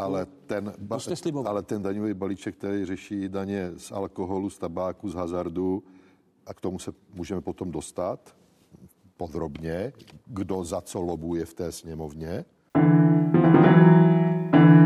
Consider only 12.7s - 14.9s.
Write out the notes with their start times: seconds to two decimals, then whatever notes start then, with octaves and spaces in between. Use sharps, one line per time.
12.75 D3 E3
13.34 F3
13.44 E3
13.54 D#3 F3
13.64 E3 F#3
14.53 D3 E3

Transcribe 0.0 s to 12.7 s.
Ale ten, sliboval. ale ten daňový balíček, který řeší daně z alkoholu, z tabáku, z hazardu, a k tomu se můžeme potom dostat podrobně, kdo za co lobuje v té sněmovně.